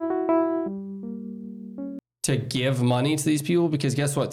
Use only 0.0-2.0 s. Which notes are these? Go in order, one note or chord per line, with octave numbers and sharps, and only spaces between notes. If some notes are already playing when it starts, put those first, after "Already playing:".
Already playing: E4 F#4
F#4
E4
G3
A#3
C#4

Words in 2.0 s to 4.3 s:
to give money to these people because guess what?